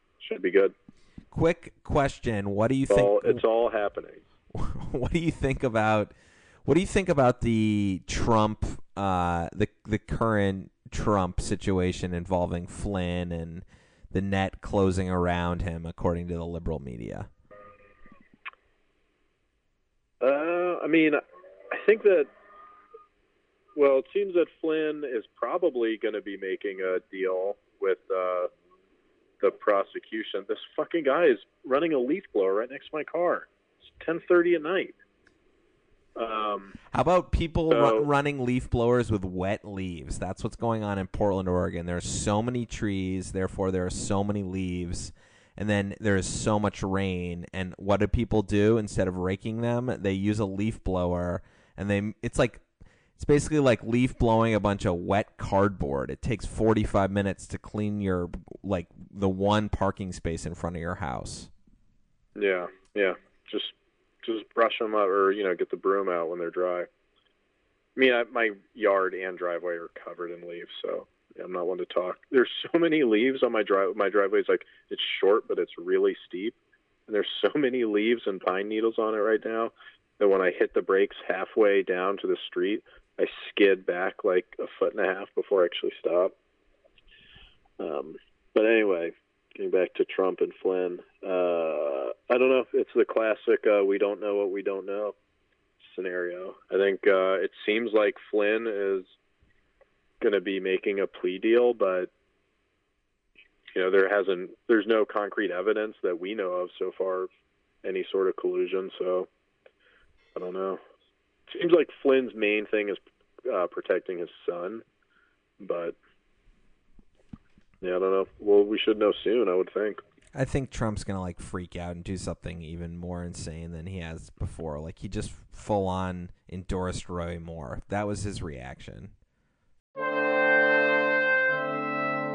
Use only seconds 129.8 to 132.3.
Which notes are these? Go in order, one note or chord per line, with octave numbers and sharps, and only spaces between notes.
D3 A3 C4 C5
D3 A3 C4 E5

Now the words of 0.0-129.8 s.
should be good. Quick question: What do you It's think? all, it's all happening. what do you think about what do you think about the Trump uh the the current Trump situation involving Flynn and the net closing around him according to the liberal media? Uh, I mean, I think that. Well, it seems that Flynn is probably going to be making a deal with uh, the prosecution. This fucking guy is running a leaf blower right next to my car. It's ten thirty at night. Um, How about people So- ru- running leaf blowers with wet leaves? That's what's going on in Portland, Oregon. There are so many trees, therefore there are so many leaves, and then there is so much rain. And what do people do instead of raking them? They use a leaf blower, and they it's like it's basically like leaf blowing a bunch of wet cardboard. It takes 45 minutes to clean your like the one parking space in front of your house. yeah, yeah. Just just brush them up, or you know, get the broom out when they're dry. I mean, I, my yard and driveway are covered in leaves, so I'm not one to talk. There's so many leaves on my drive. My driveway is like it's short, but it's really steep, and there's so many leaves and pine needles on it right now that when I hit the brakes halfway down to the street, I skid back like a foot and a half before I actually stop. Um, but anyway, getting back to Trump and Flynn, uh, I don't know. It's the classic uh, "we don't know what we don't know" scenario. I think uh, it seems like Flynn is going to be making a plea deal, but you know there hasn't, there's no concrete evidence that we know of so far, any sort of collusion. So I don't know. Seems like Flynn's main thing is uh, protecting his son, but yeah, I don't know. Well, we should know soon, I would think. I think Trump's gonna like freak out and do something even more insane than he has before. Like he just full on endorsed Roy Moore. That was his reaction.